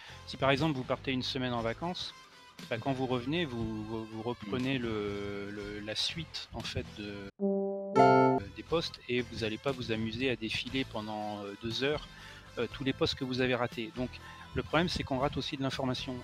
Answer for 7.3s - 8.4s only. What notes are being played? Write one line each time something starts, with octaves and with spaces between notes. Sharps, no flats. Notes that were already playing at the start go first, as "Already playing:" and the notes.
G3
C3 A4 F5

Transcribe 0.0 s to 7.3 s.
si par exemple vous partez une semaine en vacances, bah, quand vous revenez, vous, reprenez le, le- la suite en fait de-